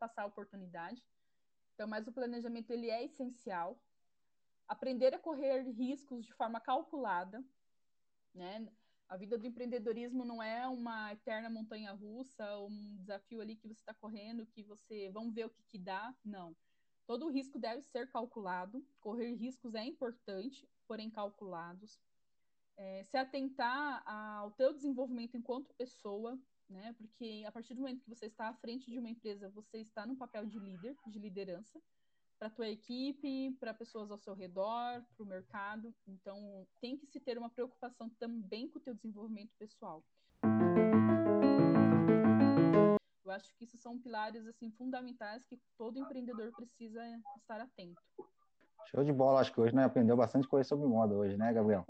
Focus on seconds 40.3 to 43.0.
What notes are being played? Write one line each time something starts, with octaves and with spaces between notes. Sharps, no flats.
A2
F3
A3
A2
E4
G#3
C#4
E3
A2
E3
A3
A2
C#4
E3
G#3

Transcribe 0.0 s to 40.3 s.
passar a oportunidade. Então, mas o planejamento ele é essencial. Aprender a correr riscos de forma calculada, né? A vida do empreendedorismo não é uma eterna montanha russa, um desafio ali que você está correndo, que você vamos ver o que, que dá. Não. Todo risco deve ser calculado. Correr riscos é importante, porém calculados. É, se atentar ao teu desenvolvimento enquanto pessoa, né? Porque a partir do momento que você está à frente de uma empresa, você está no papel de líder, de liderança para tua equipe, para pessoas ao seu redor, para o mercado. Então, tem que se ter uma preocupação também com o teu desenvolvimento pessoal.